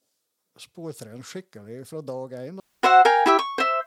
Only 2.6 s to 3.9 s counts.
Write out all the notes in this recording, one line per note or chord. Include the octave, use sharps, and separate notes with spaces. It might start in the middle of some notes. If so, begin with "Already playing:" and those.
F#4 C5 E5 F#5
A#4 F5 G5 G#5
E4 G4 E5
C#6
C5 E5